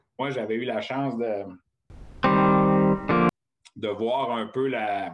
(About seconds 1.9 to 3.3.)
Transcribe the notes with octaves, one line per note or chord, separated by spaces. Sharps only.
D#3 G3 C4
D3 F3 A#3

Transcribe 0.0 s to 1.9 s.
moi, j'avais eu la chance de